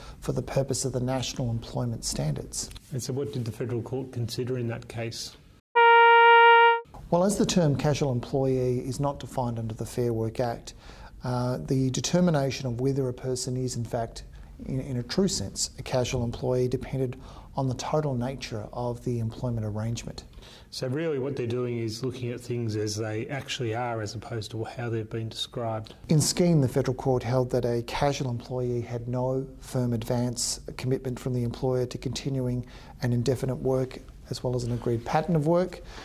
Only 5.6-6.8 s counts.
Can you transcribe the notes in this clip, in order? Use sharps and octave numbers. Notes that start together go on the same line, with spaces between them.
A#4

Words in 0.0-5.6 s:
for the purpose of the national employment standards. And so, what did the federal court consider in that case?